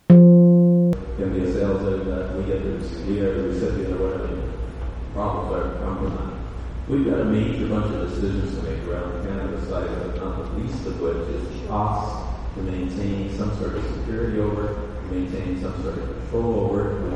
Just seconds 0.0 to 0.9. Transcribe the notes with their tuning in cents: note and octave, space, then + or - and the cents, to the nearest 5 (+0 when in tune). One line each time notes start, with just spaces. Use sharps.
F3 +0